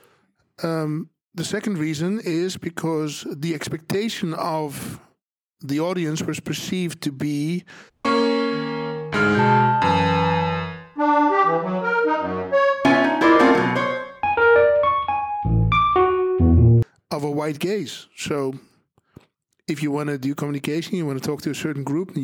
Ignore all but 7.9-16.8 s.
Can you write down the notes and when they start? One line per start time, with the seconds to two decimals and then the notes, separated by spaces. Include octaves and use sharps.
8.05 A#3 C#4 C#6
8.51 D#3
9.12 D2 G#2 G#3 F6
9.35 B2 A5 G6
9.82 F#2 E3
10.98 D4
11.31 G4
11.45 E3
11.63 F#3
11.83 A#4
12.06 D#4
12.19 F#2
12.52 C#5
12.85 B3 C#4 F4 C#5 E5 G#5
13.04 D#4
13.21 E4 F4 A#4 C5 D5 D#5
13.39 A3 C4 C#4 F4 A#4 F5
13.55 B2 F#3
13.75 C5 C#5
14.23 G#5
14.37 A#4
14.56 D5
14.83 C#6
15.08 G#5
15.45 A1
15.72 D6
15.96 F#4
16.40 E2
16.58 A#2